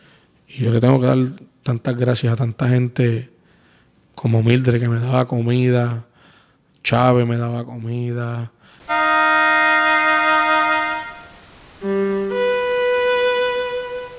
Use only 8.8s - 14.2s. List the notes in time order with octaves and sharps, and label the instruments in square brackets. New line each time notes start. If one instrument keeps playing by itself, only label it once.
[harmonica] D#4 F5
[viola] G3
B4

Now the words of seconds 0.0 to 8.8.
Y yo le tengo que dar tantas gracias a tanta gente como Mildred que me daba comida, Chávez me daba comida,